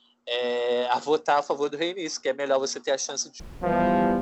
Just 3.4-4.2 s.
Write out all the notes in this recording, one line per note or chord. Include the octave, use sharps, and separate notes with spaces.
E3 F3 G3 B3